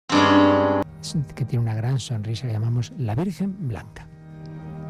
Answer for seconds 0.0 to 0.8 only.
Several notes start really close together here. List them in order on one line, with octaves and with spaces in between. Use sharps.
C4 G2 G#3 C#4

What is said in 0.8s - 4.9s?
que tiene una gran sonrisa llamamos la Virgen Blanca.